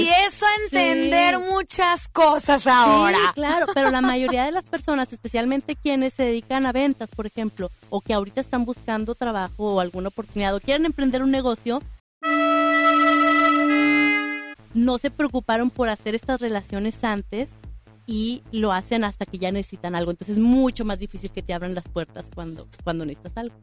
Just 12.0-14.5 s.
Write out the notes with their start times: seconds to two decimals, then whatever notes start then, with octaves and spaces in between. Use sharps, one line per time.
12.24 D4 E5
13.69 G#4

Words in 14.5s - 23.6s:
no se preocuparon por hacer estas relaciones antes y lo hacen hasta que ya necesitan algo. Entonces es mucho más difícil que te abran las puertas cuando, cuando necesitas algo.